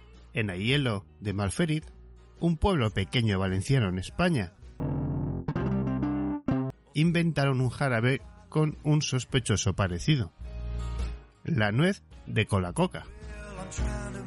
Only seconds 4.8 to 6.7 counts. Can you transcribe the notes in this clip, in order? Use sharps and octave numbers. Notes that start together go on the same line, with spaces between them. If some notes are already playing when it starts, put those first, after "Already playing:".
Already playing: F1 F2 D3
D3
C2 C3 F3
F3
G3
C4
D4
C3 C4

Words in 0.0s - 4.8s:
en Aielo de Malferit, un pueblo pequeño valenciano en España,